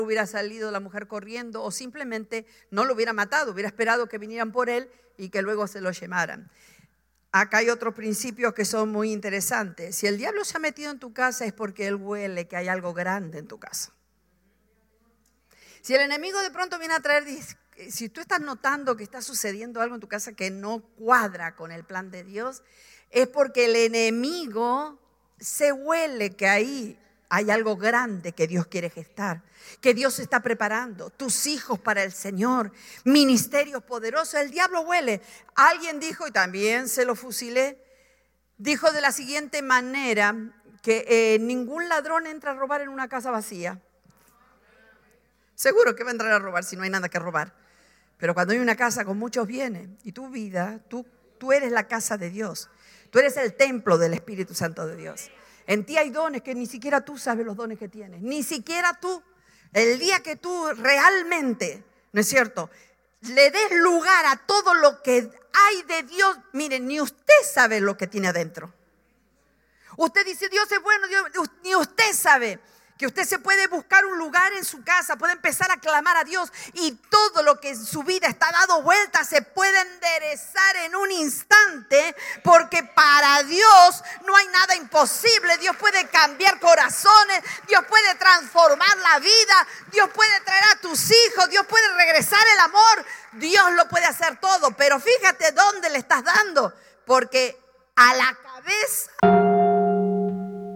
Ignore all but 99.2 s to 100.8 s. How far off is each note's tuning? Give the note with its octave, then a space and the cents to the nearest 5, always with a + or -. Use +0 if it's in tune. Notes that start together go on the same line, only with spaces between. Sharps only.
F#3 +25 G#4 -30 F5 +0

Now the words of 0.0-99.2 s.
hubiera salido la mujer corriendo o simplemente no lo hubiera matado, hubiera esperado que vinieran por él y que luego se lo llevaran. Acá hay otros principios que son muy interesantes. Si el diablo se ha metido en tu casa es porque él huele que hay algo grande en tu casa. Si el enemigo de pronto viene a traer, si tú estás notando que está sucediendo algo en tu casa que no cuadra con el plan de Dios, es porque el enemigo se huele que ahí hay algo grande que Dios quiere gestar, que Dios está preparando, tus hijos para el Señor, ministerios poderosos. El diablo huele. Alguien dijo, y también se lo fusilé, dijo de la siguiente manera que eh, ningún ladrón entra a robar en una casa vacía. Seguro que va a entrar a robar si no hay nada que robar. Pero cuando hay una casa con muchos bienes y tu vida, tú, tú eres la casa de Dios. Tú eres el templo del Espíritu Santo de Dios. En ti hay dones que ni siquiera tú sabes los dones que tienes. Ni siquiera tú. El día que tú realmente, ¿no es cierto? Le des lugar a todo lo que hay de Dios. Miren, ni usted sabe lo que tiene adentro. Usted dice, Dios es bueno, Dios, ni usted sabe que usted se puede buscar un lugar en su casa, puede empezar a clamar a Dios y todo lo que en su vida está dado vuelta se puede enderezar en un instante, porque para Dios no hay nada imposible. Dios puede cambiar corazones, Dios puede transformar la vida, Dios puede traer a tus hijos, Dios puede regresar el amor, Dios lo puede hacer todo, pero fíjate dónde le estás dando, porque a la cabeza